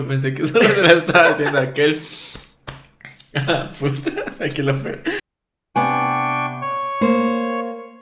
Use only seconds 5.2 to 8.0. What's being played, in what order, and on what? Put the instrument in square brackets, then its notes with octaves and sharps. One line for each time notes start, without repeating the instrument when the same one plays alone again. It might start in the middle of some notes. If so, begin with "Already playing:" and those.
[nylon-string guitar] C3 B3 G#5 [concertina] D4 G5 C#6
[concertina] C#5 C#6
[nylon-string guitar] A#3 C5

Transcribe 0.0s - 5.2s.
Pensé que solo se la estaba haciendo aquel. Puta, o sea, que lo peor.